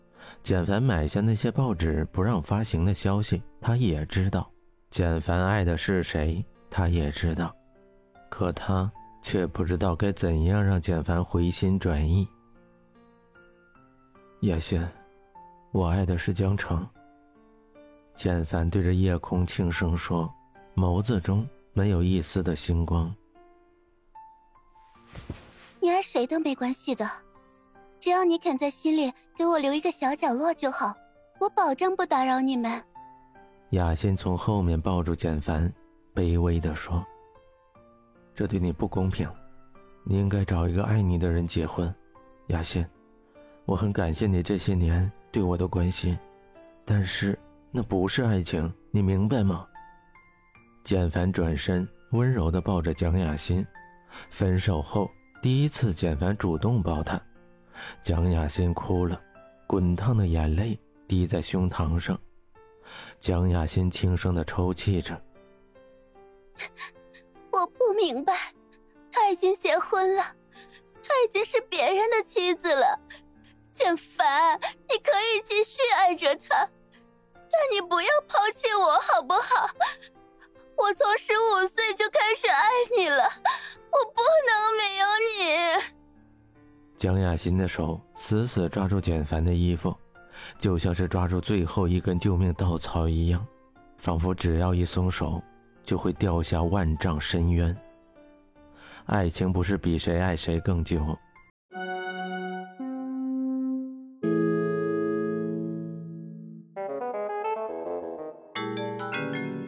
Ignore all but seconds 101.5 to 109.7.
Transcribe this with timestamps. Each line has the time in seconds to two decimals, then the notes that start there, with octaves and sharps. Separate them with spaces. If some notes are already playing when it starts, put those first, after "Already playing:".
101.74 F#3 F#5
102.79 C4
104.23 A2 E3 A3 G#4
106.76 G3
106.88 C#3
107.01 B3
107.13 G#3
107.29 G#4
107.44 A4
107.56 A3
107.68 E2
107.85 F2
108.01 E2
108.18 D#3
108.55 A#2 G3 A3 E4 G4 G#4
108.77 G#4 D5 A5
108.99 G5 G#5 B5 E6 F#6
109.12 D3 D#3 A#3 C#4 G4 B4
109.33 F#3 A#3 F#4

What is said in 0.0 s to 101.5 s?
简凡买下那些报纸不让发行的消息，他也知道。简凡爱的是谁，他也知道，可他却不知道该怎样让简凡回心转意。叶欣，我爱的是江城。简凡对着夜空轻声说，眸子中没有一丝的星光。你爱谁都没关系的，只要你肯在心里给我留一个小角落就好，我保证不打扰你们。雅欣从后面抱住简凡，卑微地说：“这对你不公平，你应该找一个爱你的人结婚。”雅欣，我很感谢你这些年对我的关心，但是那不是爱情，你明白吗？简凡转身，温柔地抱着蒋雅欣。分手后第一次，简凡主动抱她，蒋雅欣哭了，滚烫的眼泪滴在胸膛上。蒋雅欣轻声的抽泣着：“我不明白，他已经结婚了，他已经是别人的妻子了。简凡，你可以继续爱着他，但你不要抛弃我，好不好？我从十五岁就开始爱你了，我不能没有你。”江雅欣的手死死抓住简凡的衣服。就像是抓住最后一根救命稻草一样，仿佛只要一松手，就会掉下万丈深渊。爱情不是比谁爱谁更久，